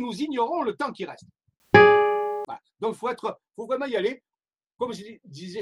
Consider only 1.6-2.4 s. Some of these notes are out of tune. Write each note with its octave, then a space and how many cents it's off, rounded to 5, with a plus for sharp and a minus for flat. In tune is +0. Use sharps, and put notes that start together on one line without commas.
G#4 +0 D5 +0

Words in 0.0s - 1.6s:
nous ignorons le temps qui reste.